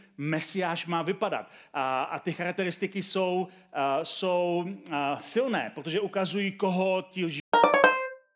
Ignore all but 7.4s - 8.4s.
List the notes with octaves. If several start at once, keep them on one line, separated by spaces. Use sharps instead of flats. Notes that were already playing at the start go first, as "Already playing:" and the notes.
A#4
D5
C#5
C5